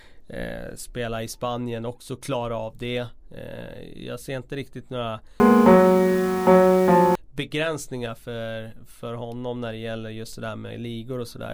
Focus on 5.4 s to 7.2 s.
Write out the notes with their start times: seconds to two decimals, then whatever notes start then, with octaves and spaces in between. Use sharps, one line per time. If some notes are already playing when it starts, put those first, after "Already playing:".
Already playing: G#3 A#3 B3
5.66 F#3
6.47 F#3
6.88 F3